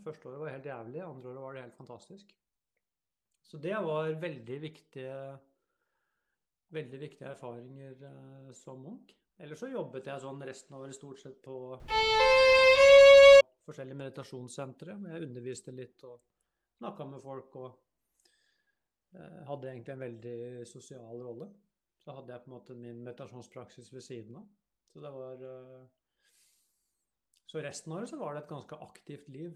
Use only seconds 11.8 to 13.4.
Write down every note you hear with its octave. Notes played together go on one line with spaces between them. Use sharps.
A4
C5
C#5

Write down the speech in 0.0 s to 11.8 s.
Første året var helt jævlig, andre året var det helt fantastisk. Så det var veldig viktige veldig viktige erfaringer uh, som munk. Ellers så jobbet jeg sånn resten av året stort sett på